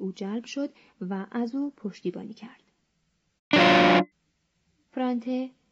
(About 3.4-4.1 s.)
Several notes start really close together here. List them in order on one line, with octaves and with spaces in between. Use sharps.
D4 F#3 F4